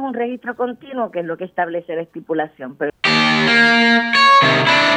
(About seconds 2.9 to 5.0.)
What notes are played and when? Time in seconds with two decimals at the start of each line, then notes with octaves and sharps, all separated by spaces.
3.05 D#2 G4
3.47 A#3
4.15 C#5
4.42 C3 D#3
4.67 D4 E4